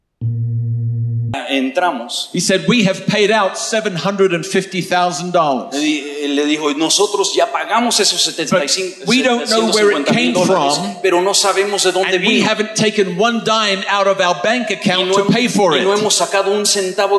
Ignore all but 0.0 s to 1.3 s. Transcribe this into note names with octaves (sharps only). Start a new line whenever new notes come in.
A#2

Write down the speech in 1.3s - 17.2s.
entramos, he said, We have paid out $750,000. le, di- le dijo, nosotros ya pagamos esos 75 But we don't know where it 750 mil came from, pero no sabemos de dónde And we vino. haven't taken one dime out of our bank account no, to pay for y no it. hemos sacado un centavo